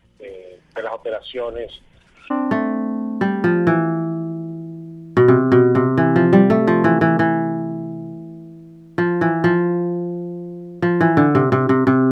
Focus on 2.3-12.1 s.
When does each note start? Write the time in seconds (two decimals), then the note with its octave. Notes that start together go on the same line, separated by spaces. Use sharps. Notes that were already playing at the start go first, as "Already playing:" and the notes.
Already playing: C4 D4
2.51 A3
3.21 G3
3.44 F3
3.67 E3
5.17 B2
5.28 C3
5.52 B2
5.75 C3
5.98 E3
6.16 F3
6.33 G3
6.50 A3
6.67 F3
6.84 E3
7.01 E3
7.19 E3
8.98 F3
9.21 E3
9.44 F3
10.82 F3
11.01 E3
11.17 D3
11.35 C3
11.52 C3
11.69 C3
11.87 C3